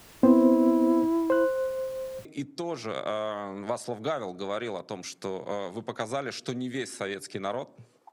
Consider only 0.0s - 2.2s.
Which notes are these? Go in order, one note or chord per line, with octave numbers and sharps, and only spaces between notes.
B3 C4 E4 C5
C5 F#6